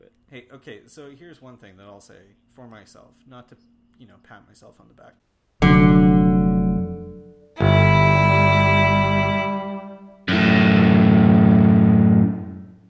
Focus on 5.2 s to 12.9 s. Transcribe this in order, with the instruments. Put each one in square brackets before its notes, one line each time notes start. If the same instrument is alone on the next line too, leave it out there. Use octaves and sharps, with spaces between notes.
[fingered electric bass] F1 F#3 [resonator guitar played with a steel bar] D3
[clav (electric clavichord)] G1 [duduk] G3 [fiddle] E4
[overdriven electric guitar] F#2 A2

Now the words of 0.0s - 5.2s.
it. Hey, okay. So here's one thing that I'll say for myself, not to, you know, pat myself on the back